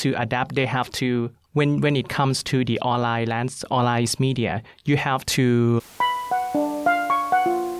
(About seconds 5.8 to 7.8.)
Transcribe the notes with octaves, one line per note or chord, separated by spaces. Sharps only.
B5
F#5
D4
F5
C#6
F#5
F4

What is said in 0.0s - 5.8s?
to adapt. They have to when when it comes to the online lands, online media, you have to